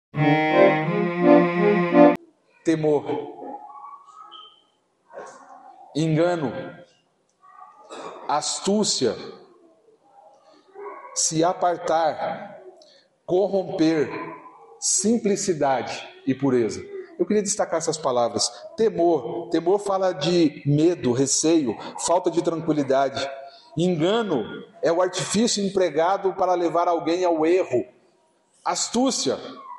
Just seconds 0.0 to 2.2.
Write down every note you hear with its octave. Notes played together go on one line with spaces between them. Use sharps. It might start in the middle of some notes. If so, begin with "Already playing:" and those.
D3 D#3
G3 C4 F4 C5
F3 G#3
B3 D4 F4
G#3
B3 D4 F4